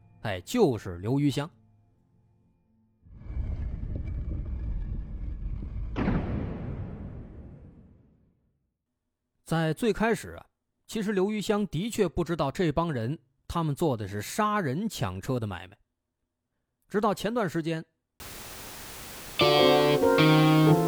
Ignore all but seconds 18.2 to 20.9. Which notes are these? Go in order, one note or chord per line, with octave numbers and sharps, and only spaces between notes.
F4 F#4 A4 D5
C4 F#4 C5
C#4 A#4 C5
D#3
E3 F4 A4